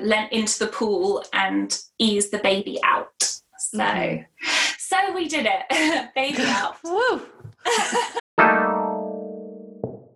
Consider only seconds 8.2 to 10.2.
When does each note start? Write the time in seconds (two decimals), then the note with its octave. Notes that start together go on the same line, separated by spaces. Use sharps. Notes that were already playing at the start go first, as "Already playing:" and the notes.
8.38 G3 A3 A#3 D#4 A4